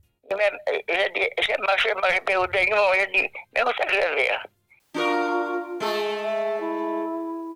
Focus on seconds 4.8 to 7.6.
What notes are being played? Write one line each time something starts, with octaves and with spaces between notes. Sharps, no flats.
D4 F4 F#4 A#4
G#3 A3 A4
E5
E4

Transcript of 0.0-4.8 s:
Il m'a- J'ai dit, j'ai marché, marché, puis au dernier moment, j'ai dit, mais où ça que je vais hein?